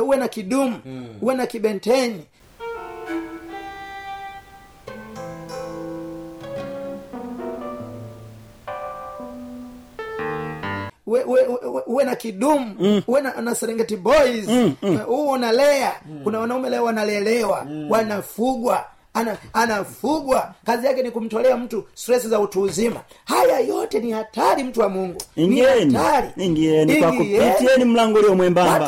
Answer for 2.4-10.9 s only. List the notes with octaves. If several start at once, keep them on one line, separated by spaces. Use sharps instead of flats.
A#4
F4 F#4 A4
D#3 E4 F#5
G4
A3 C5
E3 C4
A3 C4 B4
C#3 C#5
G3 C#4 F4
A#3 B3
F4 F#4 A#4 E5
B3 D5
A2
C5 D5 F#5 G5 B5 D6
B3
A4
D#2
G2